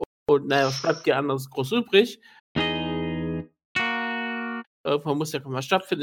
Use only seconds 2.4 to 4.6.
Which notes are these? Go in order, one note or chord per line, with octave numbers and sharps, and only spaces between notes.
E2 D#4 G#4 D#5
A#3 F#4